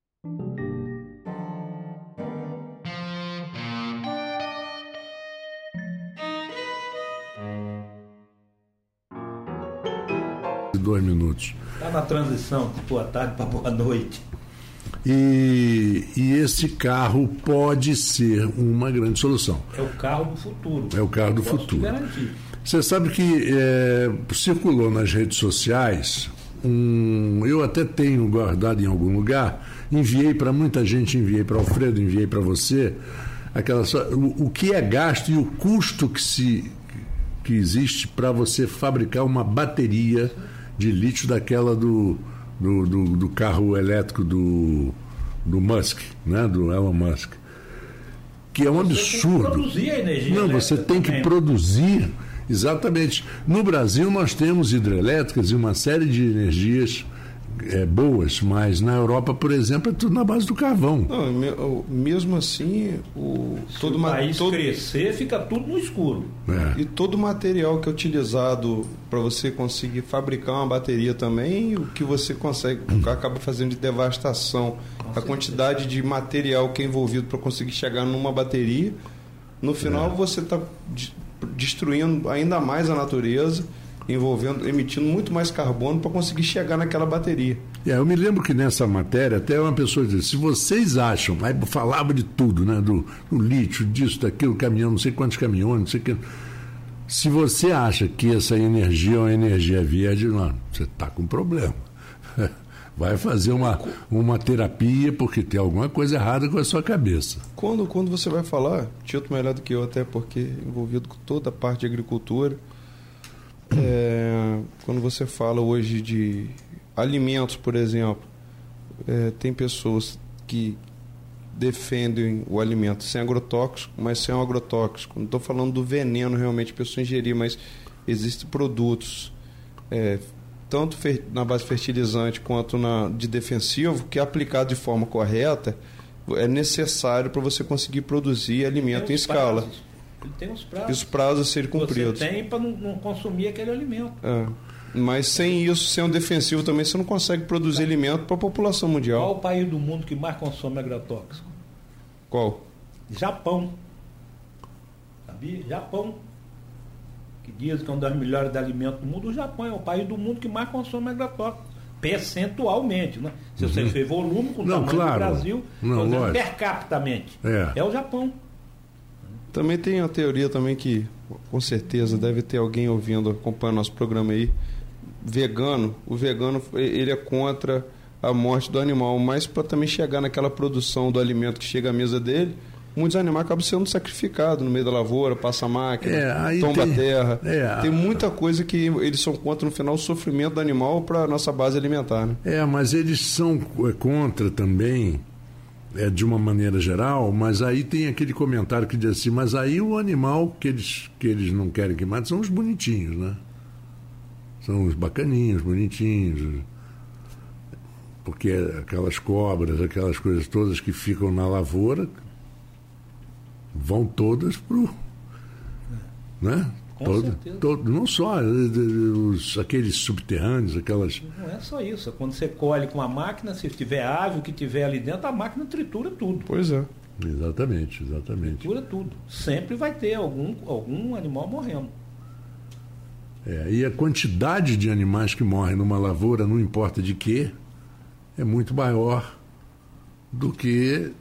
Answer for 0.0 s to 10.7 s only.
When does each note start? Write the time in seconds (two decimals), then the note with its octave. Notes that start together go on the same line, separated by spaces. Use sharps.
0.24 E3 D4
0.39 C3 F#3 G3 A#3 F#4 G#4
0.58 G1 B2 A#3 D4 G4 A#6
1.25 D3 D#3 F3 F#3 A4
2.18 D3 D#3 G3 A3 B3 C#4
2.85 F3
3.55 A#2
4.04 D4 G5
4.40 D#5
4.95 D#5
5.74 F3 A6
6.18 D#4
6.53 B4
6.95 D#5
7.39 G#2
9.11 F#2 A#2
9.47 E2 F#3
9.62 C#5
9.83 F1 F#3 A4 G7
10.08 B2 E3 G3 E4 D#7
10.43 A#4 C5 C#5 F5 A5 C6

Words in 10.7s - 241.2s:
e 2 minutos. Está na transição de boa tarde para boa noite. E, e, esse carro pode ser uma grande solução. É o carro do futuro. É o carro do Posso futuro. Garantir. Você sabe que é, circulou nas redes sociais um, eu até tenho guardado em algum lugar, enviei para muita gente, enviei para Alfredo, enviei para você, aquela o, o, que é gasto e o custo que se que existe para você fabricar uma bateria de lítio daquela do, do, do, do carro elétrico do, do Musk, né, do Elon Musk. Que é um você absurdo. Tem que produzir a energia Não, você tem que produzir Exatamente. No Brasil nós temos hidrelétricas e uma série de energias é, boas, mas na Europa, por exemplo, é tudo na base do carvão. Não, mesmo assim, o Se todo o país todo, crescer, fica tudo no escuro. É. E todo o material que é utilizado para você conseguir fabricar uma bateria também, o que você consegue, acaba fazendo de devastação, a quantidade de material que é envolvido para conseguir chegar numa bateria, no final é. você está destruindo ainda mais a natureza, envolvendo, emitindo muito mais carbono para conseguir chegar naquela bateria. É, eu me lembro que nessa matéria até uma pessoa disse: se vocês acham, aí falava de tudo, né? Do, do lítio, disso, daquilo, caminhão, não sei quantos caminhões, não sei que. Se você acha que essa energia é uma energia verde, não, você está com problema. Vai fazer uma, uma terapia porque tem alguma coisa errada com a sua cabeça. Quando, quando você vai falar, Tito melhor do que eu, até porque envolvido com toda a parte de agricultura, é, quando você fala hoje de alimentos, por exemplo, é, tem pessoas que defendem o alimento sem agrotóxico, mas sem agrotóxico. Não estou falando do veneno realmente a pessoa ingerir, mas existem produtos é, tanto na base fertilizante quanto na de defensivo, que aplicado de forma correta é necessário para você conseguir produzir alimento em escala. Prazos. Ele tem os prazos. E os prazos a serem cumpridos. Você tem para não, não, consumir aquele alimento. É. Mas sem isso, sem um defensivo também, você não consegue produzir tá. alimento para a população mundial. Qual o país do mundo que mais consome agrotóxico? Qual? Japão. Sabia? Japão que diz que é um dos melhores alimentos do mundo, o Japão é o país do mundo que mais consome agrotóxico. Percentualmente, né? Se você uhum. fez volume com o não, tamanho claro. do Brasil, não, per capitamente, é. é o Japão. Também tem a teoria também que, com certeza, deve ter alguém ouvindo, acompanhando nosso programa aí, vegano. O vegano, ele é contra a morte do animal, mas para também chegar naquela produção do alimento que chega à mesa dele, muitos animais acabam sendo sacrificados no meio da lavoura, passa a máquina, é, tomba tem, a terra. É, tem muita coisa que eles são contra no final o sofrimento do animal para a nossa base alimentar. Né? É, mas eles são contra também, é, de uma maneira geral, mas aí tem aquele comentário que diz assim, mas aí o animal que eles, que eles não querem que mate são os bonitinhos, né? São os bacaninhos, bonitinhos. Porque aquelas cobras, aquelas coisas todas que ficam na lavoura, vão todas pro. Né? Com todo, certeza. todo, não só eh, os, aqueles subterrâneos, aquelas. Não é só isso. Quando você colhe com a máquina, se tiver ave, o que tiver ali dentro, a máquina tritura tudo. Pois é. Exatamente, exatamente. Tritura tudo. Sempre vai ter algum, algum animal morrendo. É, e a quantidade de animais que morrem numa lavoura, não importa de quê, é muito maior do que